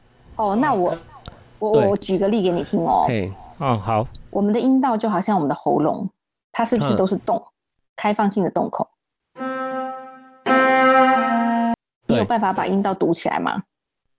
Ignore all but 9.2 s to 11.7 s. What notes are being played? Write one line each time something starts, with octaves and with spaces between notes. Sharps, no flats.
C4
C4
A#3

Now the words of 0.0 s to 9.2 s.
哦，那我我我举个例给你听哦。嘿，嗯，好，我们的阴道就好像我们的喉咙，它是不是嗯都是洞，开放性的洞口？